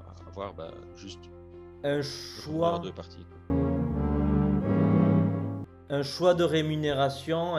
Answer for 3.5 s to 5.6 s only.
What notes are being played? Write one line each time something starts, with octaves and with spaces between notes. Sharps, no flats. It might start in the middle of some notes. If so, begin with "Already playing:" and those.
Already playing: E2 C#3 F3 A#3 C#4
D2 D3 G3
G#2 E3 G3 A#3 C#4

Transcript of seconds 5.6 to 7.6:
Un choix de rémunération.